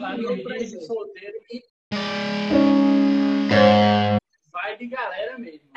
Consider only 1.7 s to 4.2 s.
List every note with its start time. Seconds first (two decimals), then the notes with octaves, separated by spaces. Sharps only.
1.92 G#3 D5
2.50 C#4 D#4
3.51 G#2 C5 C#5